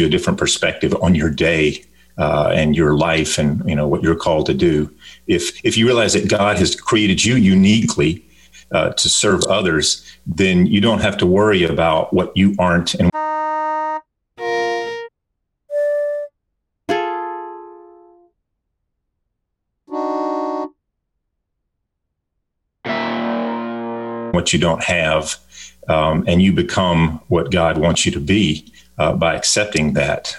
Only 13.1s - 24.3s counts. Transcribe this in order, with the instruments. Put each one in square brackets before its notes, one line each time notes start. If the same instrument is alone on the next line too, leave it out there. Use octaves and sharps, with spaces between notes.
[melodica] D#4
[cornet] F4 [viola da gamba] A#4
[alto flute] D5
[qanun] F4 G#4 A4
[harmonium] D4 D#4 F#4
[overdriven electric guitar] A#2 E5